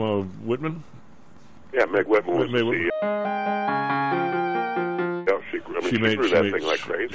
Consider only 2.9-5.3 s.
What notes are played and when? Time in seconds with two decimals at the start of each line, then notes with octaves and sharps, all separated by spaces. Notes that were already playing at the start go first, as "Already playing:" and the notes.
Already playing: D#5
3.02 G#3
3.25 G#3 G5
3.46 G#3
3.67 C#3 G#5
3.89 C#3
4.11 F3 G5
4.32 F3
4.55 A#3
4.76 F3
4.98 F3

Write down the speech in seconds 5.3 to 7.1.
CEO. She, I mean, she, she made grew she that made, thing like crazy.